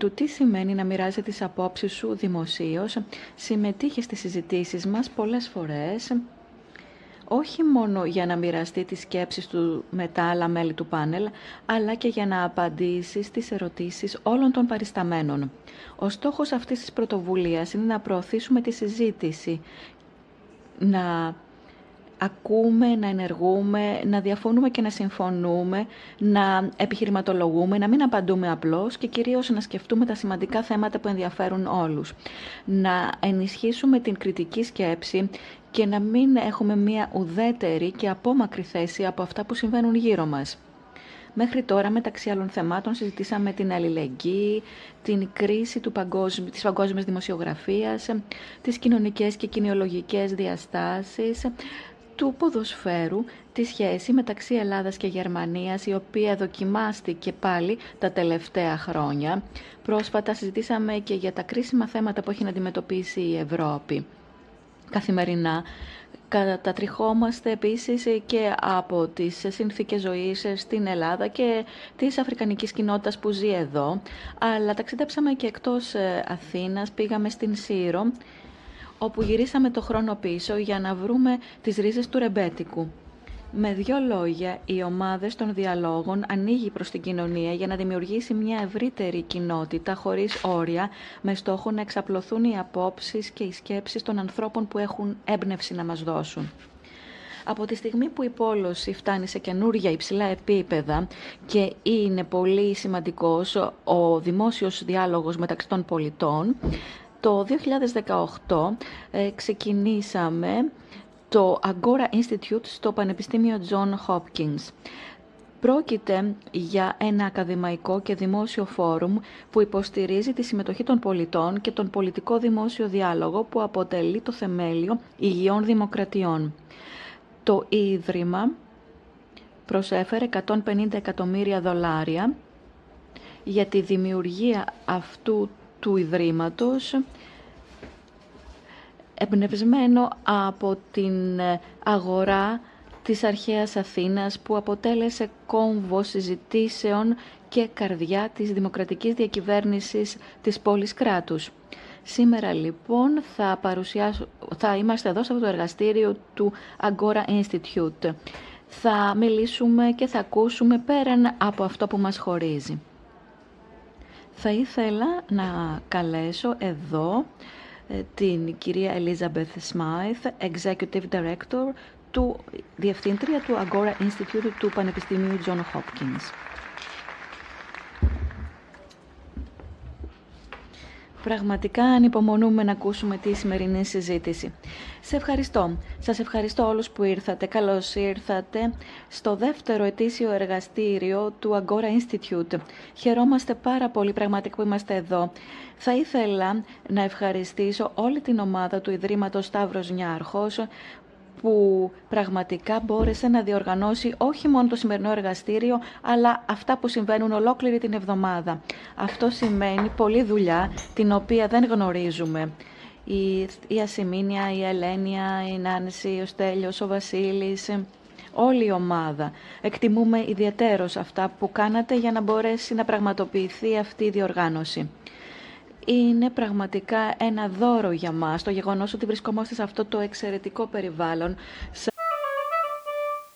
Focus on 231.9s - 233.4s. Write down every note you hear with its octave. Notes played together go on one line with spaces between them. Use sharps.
E5
D5
C#5
D5
E5
D5
D5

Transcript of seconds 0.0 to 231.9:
του τι σημαίνει να μοιράζει τις απόψεις σου δημοσίως, συμμετείχε στις συζητήσεις μας πολλές φορές όχι μόνο για να μοιραστεί τις σκέψεις του με τα άλλα μέλη του πάνελ, αλλά και για να απαντήσει στις ερωτήσεις όλων των παρισταμένων. Ο στόχος αυτής της πρωτοβουλίας είναι να προωθήσουμε τη συζήτηση, να ακούμε, να ενεργούμε, να διαφωνούμε και να συμφωνούμε, να επιχειρηματολογούμε, να μην απαντούμε απλώς και κυρίως να σκεφτούμε τα σημαντικά θέματα που ενδιαφέρουν όλους. Να ενισχύσουμε την κριτική σκέψη και να μην έχουμε μία ουδέτερη και απόμακρη θέση από αυτά που συμβαίνουν γύρω μας. Μέχρι τώρα, μεταξύ άλλων θεμάτων, συζητήσαμε την αλληλεγγύη, την κρίση του παγκόσμι, της παγκόσμιας δημοσιογραφίας, τις κοινωνικές και κοινιολογικές διαστάσεις, του ποδοσφαίρου, τη σχέση μεταξύ Ελλάδας και Γερμανίας, η οποία δοκιμάστηκε πάλι τα τελευταία χρόνια. Πρόσφατα συζητήσαμε και για τα κρίσιμα θέματα που έχει να αντιμετωπίσει η Ευρώπη καθημερινά. Κατατριχόμαστε επίσης και από τις συνθήκες ζωής στην Ελλάδα και της αφρικανικής κοινότητας που ζει εδώ. Αλλά ταξιδέψαμε και εκτός ε, Αθήνας, πήγαμε στην Σύρο, όπου γυρίσαμε το χρόνο πίσω για να βρούμε τις ρίζες του ρεμπέτικου. Με δύο λόγια, οι ομάδες των διαλόγων ανοίγει προς την κοινωνία για να δημιουργήσει μια ευρύτερη κοινότητα χωρίς όρια, με στόχο να εξαπλωθούν οι απόψεις και οι σκέψεις των ανθρώπων που έχουν έμπνευση να μας δώσουν. Από τη στιγμή που η πόλωση φτάνει σε καινούργια υψηλά επίπεδα και είναι πολύ σημαντικός ο δημόσιος διάλογος μεταξύ των πολιτών, το 2018 ε, ξεκινήσαμε το Agora Institute στο Πανεπιστήμιο John Hopkins. Πρόκειται για ένα ακαδημαϊκό και δημόσιο φόρουμ που υποστηρίζει τη συμμετοχή των πολιτών και τον πολιτικό δημόσιο διάλογο που αποτελεί το θεμέλιο υγιών δημοκρατιών. Το Ίδρυμα προσέφερε 150 εκατομμύρια δολάρια για τη δημιουργία αυτού του Ιδρύματος εμπνευσμένο από την ε, αγορά της αρχαίας Αθήνας που αποτέλεσε κόμβο συζητήσεων και καρδιά της δημοκρατικής διακυβέρνησης της πόλης κράτους. Σήμερα λοιπόν θα, θα είμαστε εδώ σε αυτό το εργαστήριο του Agora Institute. Θα μιλήσουμε και θα ακούσουμε πέραν από αυτό που μας χωρίζει. Θα ήθελα να καλέσω εδώ ε, την κυρία Elizabeth Smythe, Executive Director του Διευθύντρια του Agora Institute του Πανεπιστημίου John Hopkins. Πραγματικά ανυπομονούμε να ακούσουμε τη σημερινή συζήτηση. Σε ευχαριστώ. Σας ευχαριστώ όλους που ήρθατε. Καλώς ήρθατε στο δεύτερο ετήσιο εργαστήριο του Agora Institute. Χαιρόμαστε πάρα πολύ πραγματικά που είμαστε εδώ. Θα ήθελα να ευχαριστήσω όλη την ομάδα του Ιδρύματος Σταύρος Νιάρχος που πραγματικά μπόρεσε να διοργανώσει όχι μόνο το σημερινό εργαστήριο, αλλά αυτά που συμβαίνουν ολόκληρη την εβδομάδα. Αυτό σημαίνει πολλή δουλειά, την οποία δεν γνωρίζουμε. Η, η Ασημίνια, η Ελένια, η Νάνση, ο Στέλιος, ο Βασίλης, όλη η ομάδα. Εκτιμούμε ιδιαίτερως αυτά που κάνατε για να μπορέσει να πραγματοποιηθεί αυτή η διοργάνωση είναι πραγματικά ένα δώρο για μας το γεγονός ότι βρισκόμαστε σε αυτό το εξαιρετικό περιβάλλον, σε